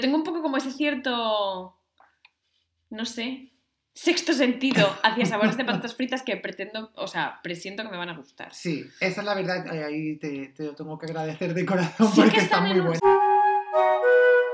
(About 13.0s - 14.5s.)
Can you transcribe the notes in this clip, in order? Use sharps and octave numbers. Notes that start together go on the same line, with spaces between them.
G4 G#5 A#5
G#5
F#4 D#5 A#5 D#6
B4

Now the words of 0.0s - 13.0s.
tengo un poco como ese cierto, no sé, sexto sentido hacia sabores de patatas fritas que pretendo, o sea, presiento que me van a gustar. Sí, esa es la verdad, ahí- te, te lo tengo que agradecer de corazón Sí porque que, está están muy en un, buena.